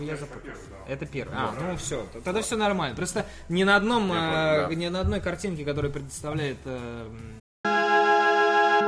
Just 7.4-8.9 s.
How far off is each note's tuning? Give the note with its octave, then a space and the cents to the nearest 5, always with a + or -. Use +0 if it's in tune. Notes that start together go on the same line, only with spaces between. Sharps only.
G#3 +0 F4 -45 G#4 -10